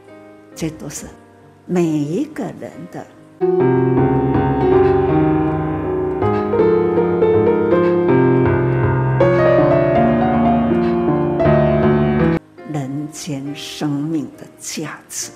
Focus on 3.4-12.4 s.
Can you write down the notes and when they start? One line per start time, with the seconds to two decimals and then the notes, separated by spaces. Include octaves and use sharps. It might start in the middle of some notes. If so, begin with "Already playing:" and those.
Already playing: F3 F#4
3.60 C3
3.97 C#2
4.34 C#2
4.61 F#4
4.72 F#2 G4
5.09 D#3
5.47 D#3
5.84 F#2
6.22 G#2 G#4
6.53 A#4
6.59 F3 A4
6.96 F3 A#4
7.22 A4
7.33 G#2
7.46 A#4
7.71 F3 C5
8.08 C3
8.46 C2
8.83 C2
9.20 F3 C#5
9.38 D#5
9.45 D5
9.58 D3
9.71 E5
9.95 D#2 F5
10.21 F#5
10.33 D#2
10.45 F5
10.70 F3
11.08 D3
11.40 E5
11.45 D2 D#5
11.83 D2
12.19 E3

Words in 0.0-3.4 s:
这都是每一个人的